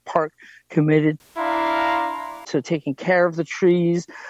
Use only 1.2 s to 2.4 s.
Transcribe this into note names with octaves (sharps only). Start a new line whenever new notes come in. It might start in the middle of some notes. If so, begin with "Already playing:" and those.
D4 E4 F5 A#5 C6